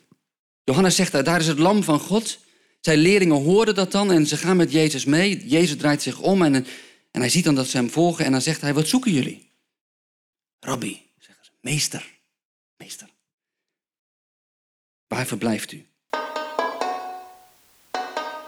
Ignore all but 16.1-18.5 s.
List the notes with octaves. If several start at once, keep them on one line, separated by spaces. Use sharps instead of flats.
D#4
D#4
E4
F#4
F#4
D#4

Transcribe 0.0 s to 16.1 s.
Johannes zegt daar, daar is het lam van God. Zijn leerlingen horen dat dan en ze gaan met Jezus mee. Jezus draait zich om en, en hij ziet dan dat ze hem volgen en dan zegt hij, wat zoeken jullie? Rabbi, zeggen ze, meester, meester. Waar verblijft u?